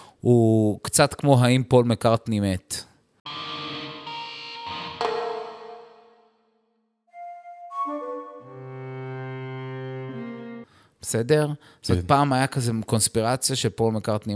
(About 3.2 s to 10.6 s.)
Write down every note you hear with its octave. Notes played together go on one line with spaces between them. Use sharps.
D3 D#3
C4 A#4
F2 D#3
A3 A#3
F5
C#6
D4
B4
C3
A#3